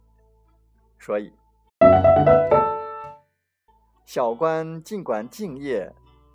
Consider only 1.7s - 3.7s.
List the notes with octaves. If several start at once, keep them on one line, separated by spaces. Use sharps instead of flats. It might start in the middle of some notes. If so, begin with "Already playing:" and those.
F#2 E5
F#5
E5
D3 F#5
B4 E5
A4 D5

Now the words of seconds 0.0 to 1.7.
所以，